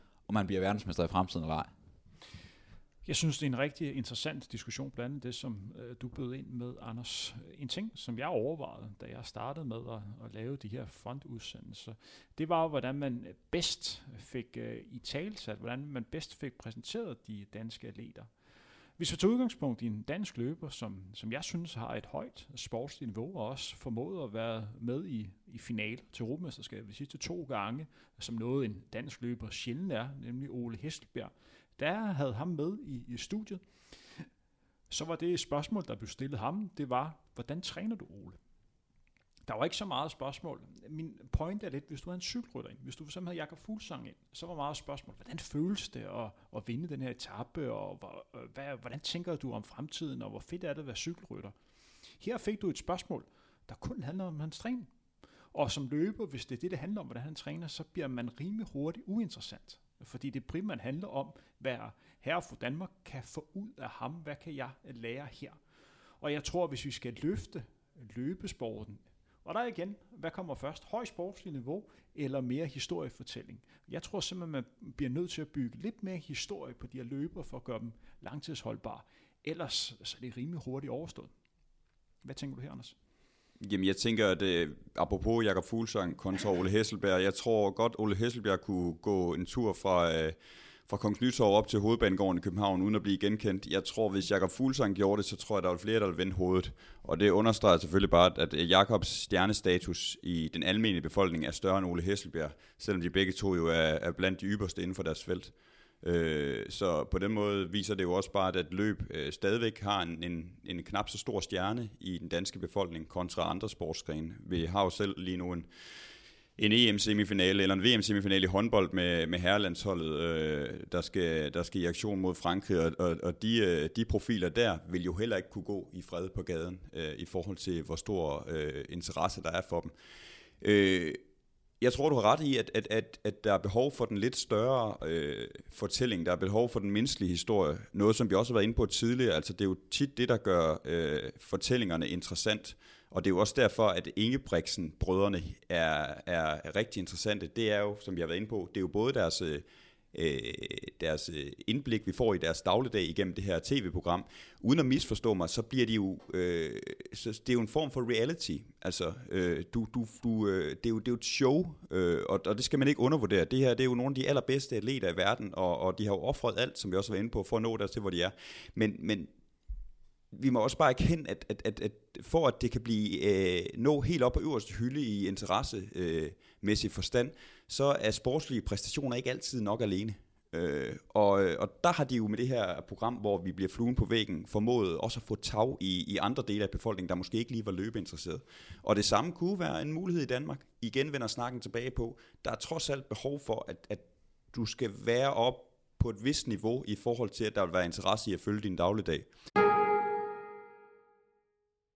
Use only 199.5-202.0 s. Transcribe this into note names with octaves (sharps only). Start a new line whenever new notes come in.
G#4 A#4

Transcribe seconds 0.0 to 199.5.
om man bliver verdensmester i fremtiden eller ej. Jeg synes, det er en rigtig interessant diskussion, blandt andet det, som øh, du bød ind med, Anders. En ting, som jeg overvejede, da jeg startede med at, at lave de her frontudsendelser, det var, hvordan man bedst fik øh, i talsat, hvordan man bedst fik præsenteret de danske atleter. Hvis vi tager udgangspunkt i en dansk løber, som, som jeg synes har et højt sportsligt niveau, og også formået at være med i, i finaler til Europamesterskabet de sidste to gange, som noget en dansk løber sjældent er, nemlig Ole da der havde ham med i, i studiet. Så var det et spørgsmål, der blev stillet ham, det var, hvordan træner du Ole? Der var ikke så meget spørgsmål. Min point er lidt, hvis du havde en cykelrytter ind, hvis du for eksempel havde Jakob Fuglsang ind, så var meget spørgsmål, hvordan føles det at, at vinde den her etape, og øh, hvad, hvordan tænker du om fremtiden, og hvor fedt er det at være cykelrytter? Her fik du et spørgsmål, der kun handler om hans træning. Og som løber, hvis det er det, det handler om, hvordan han træner, så bliver man rimelig hurtigt uinteressant. Fordi det primært handler om, hvad herre for Danmark kan få ud af ham. Hvad kan jeg lære her? Og jeg tror, hvis vi skal løfte løbesporten og der igen, hvad kommer først? Høj sportslig niveau eller mere historiefortælling? Jeg tror simpelthen, man bliver nødt til at bygge lidt mere historie på de her løber for at gøre dem langtidsholdbare. Ellers så er det rimelig hurtigt overstået. Hvad tænker du her, Anders? Jamen jeg tænker, at uh, apropos Jakob Fuglsang kontra Ole Hesselberg, jeg tror godt, Ole Hesselberg kunne gå en tur fra... Uh, fra Kongens Nytorv op til hovedbanegården i København, uden at blive genkendt. Jeg tror, hvis Jakob Fuglsang gjorde det, så tror jeg, der var flere, der ville vende hovedet. Og det understreger selvfølgelig bare, at Jakobs stjernestatus i den almindelige befolkning er større end Ole Hesselberg, selvom de begge to jo er, er blandt de ypperste inden for deres felt. Øh, så på den måde viser det jo også bare, at løb øh, stadigvæk har en, en, en knap så stor stjerne i den danske befolkning kontra andre sportsgrene. Vi har jo selv lige nu en, en EM-semifinale eller en VM-semifinale i håndbold med, med herrelandsholdet, øh, der, skal, der skal i aktion mod Frankrig, og, og, og de, øh, de profiler der vil jo heller ikke kunne gå i fred på gaden øh, i forhold til, hvor stor øh, interesse der er for dem. Øh, jeg tror, du har ret i, at, at, at, at der er behov for den lidt større øh, fortælling. Der er behov for den menneskelige historie. Noget, som vi også har været inde på tidligere. Altså, det er jo tit det, der gør øh, fortællingerne interessant. Og det er jo også derfor, at Ingebrigtsen-brødrene er, er rigtig interessante. Det er jo, som vi har været inde på, det er jo både deres... Øh, Øh, deres øh, indblik, vi får i deres dagligdag igennem det her tv-program. Uden at misforstå mig, så bliver de jo, øh, så det er jo en form for reality. Altså, øh, du, du, du, øh, det, er jo, det er jo et show, øh, og, og det skal man ikke undervurdere. Det her det er jo nogle af de allerbedste atleter i verden, og, og de har jo offret alt, som vi også var inde på, for at nå der til, hvor de er. Men, men vi må også bare erkende, at, at, at, at for at det kan blive øh, nå helt op på øverste hylde i interessemæssig øh, forstand, så er sportslige præstationer ikke altid nok alene. Øh, og, øh, og der har de jo med det her program, hvor vi bliver fluen på væggen, formået også at få tag i, i andre dele af befolkningen, der måske ikke lige var løbeinteresseret. Og det samme kunne være en mulighed i Danmark. Igen vender snakken tilbage på, der er trods alt behov for, at, at du skal være op på et vist niveau i forhold til, at der vil være interesse i at følge din dagligdag.